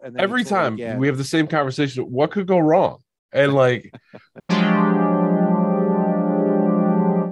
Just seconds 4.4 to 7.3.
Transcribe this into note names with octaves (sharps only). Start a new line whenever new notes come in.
F3 F#3 G#3 D4 G4